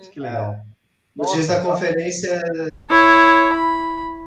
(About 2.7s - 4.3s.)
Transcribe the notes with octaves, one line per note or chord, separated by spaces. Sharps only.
E4 C#5
B5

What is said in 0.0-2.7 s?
Que legal. É. Nos dias da conferência,